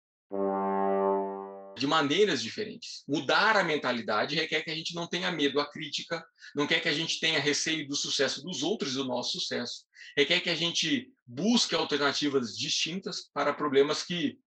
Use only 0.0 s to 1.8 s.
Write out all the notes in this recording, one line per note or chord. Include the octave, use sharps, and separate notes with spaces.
G2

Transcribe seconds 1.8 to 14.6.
de maneiras diferentes. Mudar a mentalidade requer que a gente não tenha medo à crítica, não quer que a gente tenha receio do sucesso dos outros do nosso sucesso. Requer que a gente busque alternativas distintas para problemas que